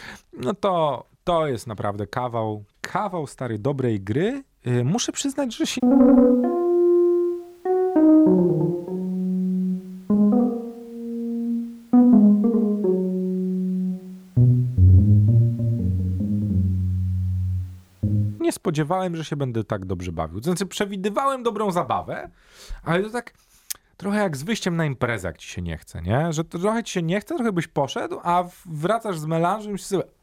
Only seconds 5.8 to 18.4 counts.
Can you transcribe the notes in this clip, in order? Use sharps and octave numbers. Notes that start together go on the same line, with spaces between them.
B3
C#4
B3
C#4
B3
F4
F#4
D#4
F#3
F3
D#3
F3
F#3
G#3
B3
A#3
B3
G#3
A#3
G#3
F#3
B2
F#2
F#2
G#2
A#2
A#2
F#2
F#2
G#2
G#2
F#2
G#2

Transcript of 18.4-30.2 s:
nie spodziewałem, że się będę tak dobrze bawił. Znaczy, przewidywałem dobrą zabawę, ale to tak trochę jak z wyjściem na imprezę, jak ci się nie chce, nie? Że trochę ci się nie chce, trochę byś poszedł, a wracasz z melanżem i sobie,